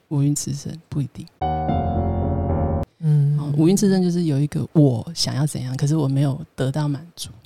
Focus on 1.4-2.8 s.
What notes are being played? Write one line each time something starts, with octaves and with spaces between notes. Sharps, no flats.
D#2 F#5
F1 F5
F1
C#3
D#2